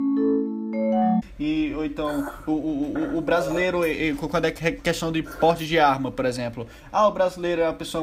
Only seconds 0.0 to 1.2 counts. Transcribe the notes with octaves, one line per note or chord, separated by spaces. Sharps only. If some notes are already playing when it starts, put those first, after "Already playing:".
Already playing: A3 C#4
E4 A4
A3
A3 C#5
F#5
F#3